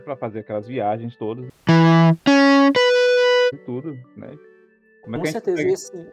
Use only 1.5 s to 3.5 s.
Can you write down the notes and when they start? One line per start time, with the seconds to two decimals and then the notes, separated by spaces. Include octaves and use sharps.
1.69 E3
2.27 C#4
2.76 B4